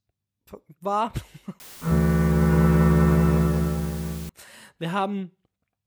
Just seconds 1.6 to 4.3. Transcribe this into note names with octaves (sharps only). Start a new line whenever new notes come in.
D2 E3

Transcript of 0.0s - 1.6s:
war.